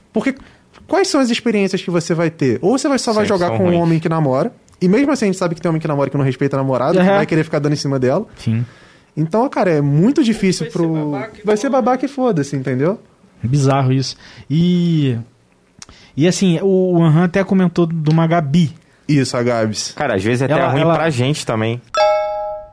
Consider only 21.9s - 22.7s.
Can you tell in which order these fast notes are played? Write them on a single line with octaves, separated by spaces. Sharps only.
E6 D#5 G#5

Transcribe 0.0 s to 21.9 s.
Porque quais são as experiências que você vai ter? Ou você vai só vai jogar com um ruins. homem que namora, e mesmo assim a gente sabe que tem homem que namora que não respeita a namorada, que Uhum. vai querer ficar dando em cima dela. Sim. Então, cara, é muito difícil Vai ser pro. babaca e vai ser babaca e foda-se, entendeu? Bizarro isso. E. E assim, o Anhan até comentou de uma Gabi. Isso, a Gabs. Cara, às vezes é até Ela- ruim ela- pra gente também.